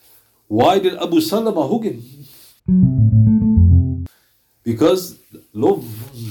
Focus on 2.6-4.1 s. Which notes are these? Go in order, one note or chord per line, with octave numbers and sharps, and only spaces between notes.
F#3
C3
A2
A2
A3
A3
F2
C3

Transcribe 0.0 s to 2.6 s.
Why did Abu Salama hug him?